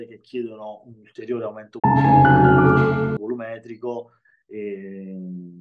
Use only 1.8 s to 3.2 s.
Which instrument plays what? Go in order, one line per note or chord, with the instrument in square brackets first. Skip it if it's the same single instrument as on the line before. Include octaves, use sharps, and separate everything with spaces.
[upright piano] C#3 A5
F1 G#5
F#3 F#6
F1 F6
D6
A3 F6
A3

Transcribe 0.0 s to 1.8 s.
che chiedono un ulteriore aumento